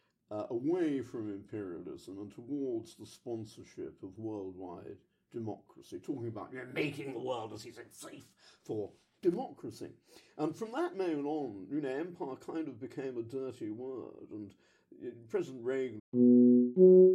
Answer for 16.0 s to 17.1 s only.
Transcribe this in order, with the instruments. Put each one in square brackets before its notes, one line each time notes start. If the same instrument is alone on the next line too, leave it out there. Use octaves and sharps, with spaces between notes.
[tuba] B2
F#3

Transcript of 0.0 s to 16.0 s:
uh, away from imperialism and towards the sponsorship of worldwide democracy, talking about you know, making the world, as he said, safe for democracy. And from that moment on, you know, empire kind of became a dirty word. And President Reagan,